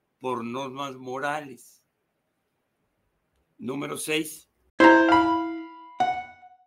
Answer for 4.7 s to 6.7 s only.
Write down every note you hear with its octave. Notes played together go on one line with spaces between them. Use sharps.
E4 C5 A#5
F5 B5
F#5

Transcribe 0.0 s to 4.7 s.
por normas morales. Número 6.